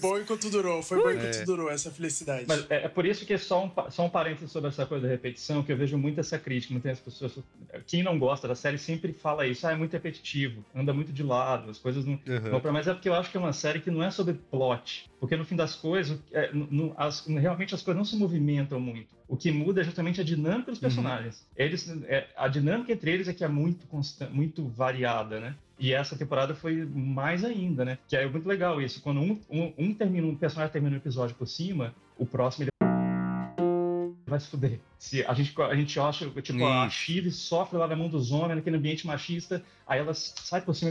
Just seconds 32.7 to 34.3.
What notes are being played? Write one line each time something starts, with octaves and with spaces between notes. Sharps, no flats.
B1
F3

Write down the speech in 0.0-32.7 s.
bom enquanto durou, foi bom É. enquanto durou essa felicidade. Mas é, é por isso que só um, só um parênteses sobre essa coisa da repetição, que eu vejo muito essa crítica, muitas pessoas. Quem não gosta da série sempre fala isso, ah, é muito repetitivo, anda muito de lado, as coisas não. Uhum. não- mas é porque eu acho que é uma série que não é sobre plot. Porque no fim das coisas, é, no- as- realmente as coisas não se movimentam muito. O que muda é justamente a dinâmica dos personagens. Eles, é, a dinâmica entre eles é que é muito constante, muito variada, né? E essa temporada foi mais ainda, né? Que é muito legal isso. Quando um, um, um termina, um personagem termina um episódio por cima, o próximo ele